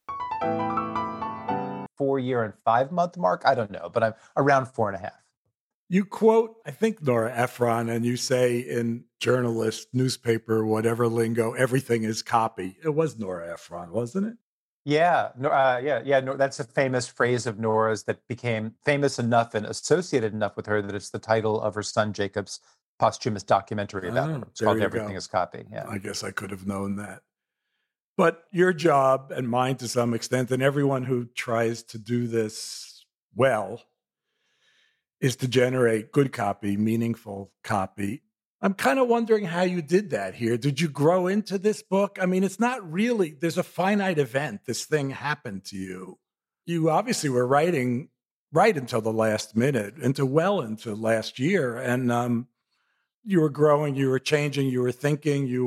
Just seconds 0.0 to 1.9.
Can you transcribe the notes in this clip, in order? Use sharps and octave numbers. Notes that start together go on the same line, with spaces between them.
C#6
B5
A5
A2 E3 B3 E5 G5
G5 B5
D6
C#6 E6
B5 D6
A5 C#6
C#3 G3 B3 F#5 A5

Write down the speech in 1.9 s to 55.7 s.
four year and five month mark. I don't know, but I'm around four and a half. You quote, I think, Nora Ephron, and you say in journalist, newspaper, whatever lingo, everything is copy. It was Nora Ephron, wasn't it? Yeah, uh, yeah, yeah. No, that's a famous phrase of Nora's that became famous enough and associated enough with her that it's the title of her son Jacob's posthumous documentary about oh, her. It's called Everything go. is Copy. Yeah. I guess I could have known that. But your job and mine to some extent, and everyone who tries to do this well, is to generate good copy, meaningful copy. I'm kind of wondering how you did that here. Did you grow into this book? I mean, it's not really, there's a finite event. This thing happened to you. You obviously were writing right until the last minute, into well into last year. And um, you were growing, you were changing, you were thinking, you